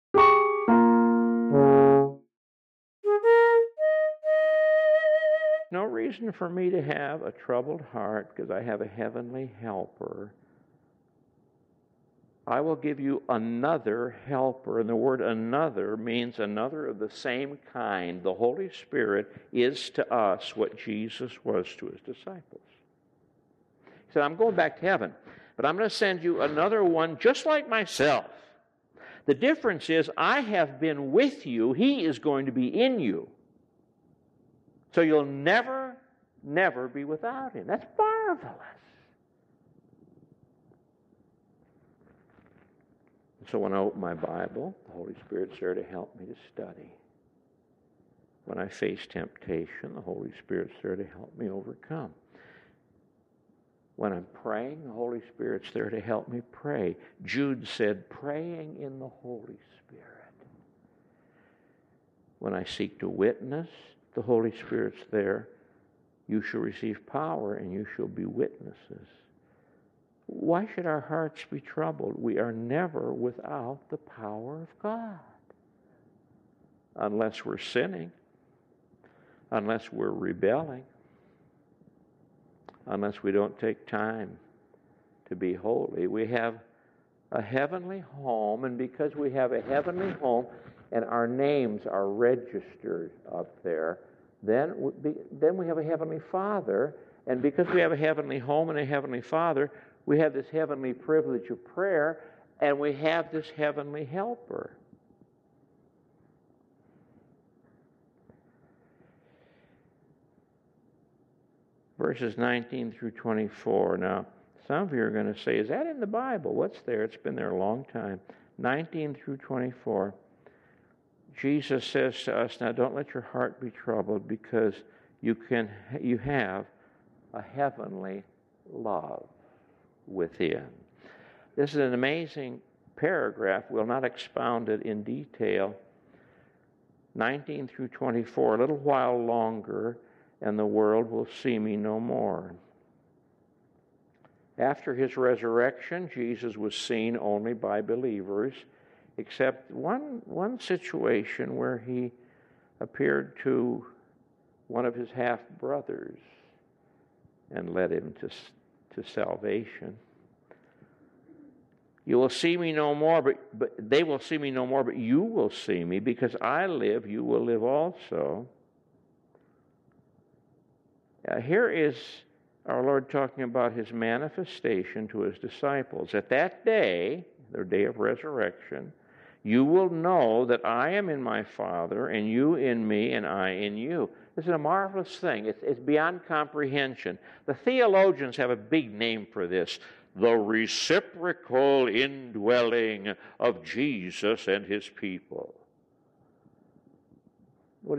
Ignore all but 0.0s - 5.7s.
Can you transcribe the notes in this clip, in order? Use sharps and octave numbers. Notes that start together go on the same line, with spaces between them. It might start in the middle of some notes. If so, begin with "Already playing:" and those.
G4 G#4 C#6
A#3 F4
C#3
G#4
A#4
D#5
D#5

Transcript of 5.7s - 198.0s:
no reason for me to have a troubled heart because I have a heavenly helper. I will give you another helper. And the word another means another of the same kind. The Holy Spirit is to us what Jesus was to his disciples. He said, I'm going back to heaven, but I'm going to send you another one just like myself. The difference is, I have been with you, he is going to be in you. So you'll never, never be without him. That's marvelous. So when I open my Bible, the Holy Spirit's there to help me to study. When I face temptation, the Holy Spirit's there to help me overcome. When I'm praying, the Holy Spirit's there to help me pray. Jude said, praying in the Holy Spirit. When I seek to witness, the Holy Spirit's there. You shall receive power and you shall be witnesses. Why should our hearts be troubled? We are never without the power of God. Unless we're sinning, unless we're rebelling, unless we don't take time to be holy. We have a heavenly home, and because we have a heavenly home and our names are registered up there, then, then we have a heavenly Father, and because we have a heavenly home and a heavenly Father, we have this heavenly privilege of prayer, and we have this heavenly helper. Verses 19 through 24. Now, some of you are going to say, Is that in the Bible? What's there? It's been there a long time. 19 through 24. Jesus says to us, Now don't let your heart be troubled because you, can, you have a heavenly love within. This is an amazing paragraph. We'll not expound it in detail. 19 through 24, a little while longer, and the world will see me no more. After his resurrection, Jesus was seen only by believers, except one, one situation where he appeared to one of his half brothers and led him to to salvation. You will see me no more, but, but they will see me no more, but you will see me. Because I live, you will live also. Uh, here is our Lord talking about his manifestation to his disciples. At that day, their day of resurrection, you will know that I am in my Father, and you in me, and I in you. This is a marvelous thing. It's, it's beyond comprehension. The theologians have a big name for this the reciprocal indwelling of Jesus and his people. What